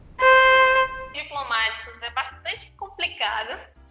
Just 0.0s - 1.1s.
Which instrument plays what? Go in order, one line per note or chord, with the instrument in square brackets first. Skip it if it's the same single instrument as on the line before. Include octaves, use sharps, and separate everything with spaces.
[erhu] C5